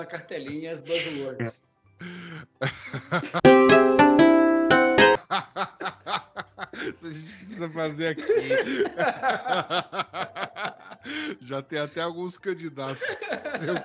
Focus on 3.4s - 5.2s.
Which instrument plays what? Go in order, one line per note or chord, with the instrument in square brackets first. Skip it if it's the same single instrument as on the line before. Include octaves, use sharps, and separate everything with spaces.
[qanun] C4 G4
[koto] G#4 E5
D4
[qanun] E4
[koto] C4 [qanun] F#5
[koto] G#4 B4 C5 [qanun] A#5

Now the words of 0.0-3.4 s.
cartelinha as buzzwords.